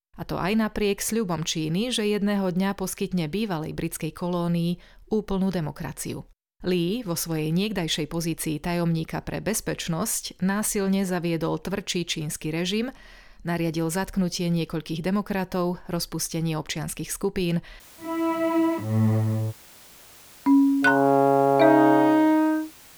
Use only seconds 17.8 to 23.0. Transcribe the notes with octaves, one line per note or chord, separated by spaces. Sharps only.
E4
A2
C#4
C#3 A#5 C6 F#6
D#4 C#5 E5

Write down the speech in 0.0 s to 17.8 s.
a to aj napriek sľubom Číny, že jedného dňa poskytne bývalej britskej kolónii úplnú demokraciu. Lee vo svojej niekdajšej pozícii tajomníka pre bezpečnosť násilne zaviedol tvrdší čínsky režim, Nariadil zatknutie niekoľkých demokratov, rozpustenie občianských skupín